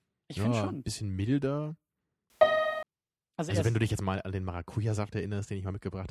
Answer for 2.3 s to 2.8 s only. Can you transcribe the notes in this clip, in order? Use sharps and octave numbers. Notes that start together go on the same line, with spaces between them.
D#5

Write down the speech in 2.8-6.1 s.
Also, Also wenn du dich jetzt mal an den Maracuja-Saft erinnerst, den ich mal mitgebracht